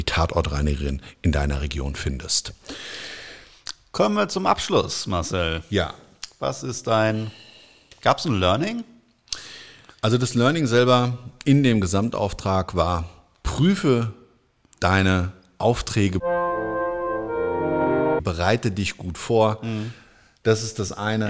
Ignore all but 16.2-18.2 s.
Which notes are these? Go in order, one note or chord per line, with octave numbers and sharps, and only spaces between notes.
F3 C5
A2
F3
A2
F2 A#4
D#3
C3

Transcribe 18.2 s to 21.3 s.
bereite dich gut vor. Mhm. Das ist das eine.